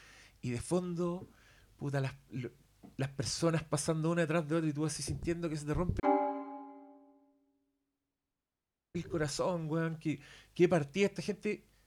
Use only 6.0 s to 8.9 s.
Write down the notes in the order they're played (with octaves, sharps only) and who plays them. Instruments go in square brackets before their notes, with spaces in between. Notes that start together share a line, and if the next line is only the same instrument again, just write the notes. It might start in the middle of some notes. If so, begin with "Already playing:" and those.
[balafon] C#4 D4 G4 D5 G5 G#5